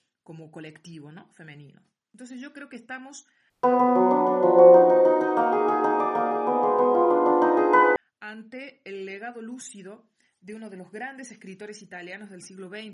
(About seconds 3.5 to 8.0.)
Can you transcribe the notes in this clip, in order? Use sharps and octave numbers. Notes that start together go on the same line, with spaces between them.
B3
B3
F#3
D4
D4
F3
F#4
D#4
D#4
D#4
D#4
A#3
G#4
G#4
D#4
D5
A#3
G#4
B3
G#3
B3
F4
D4
D4
D#4
G#4
B4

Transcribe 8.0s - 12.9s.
ante el legado lúcido de uno de los grandes escritores italianos del siglo XX y